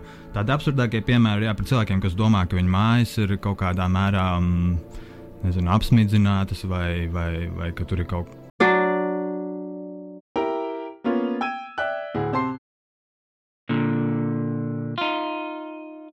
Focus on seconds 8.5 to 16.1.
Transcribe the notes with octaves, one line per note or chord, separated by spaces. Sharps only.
F#3 D4 D5
E4 G4 A#4 G5 A#5
A#3 B3 C#4 F4
G5 E6 G#6 D#7
D5 E5 G5 F#6
D2 A2 G#4
C3 C4 C5 A5 C6 C7
A#2 D3
D#4 F4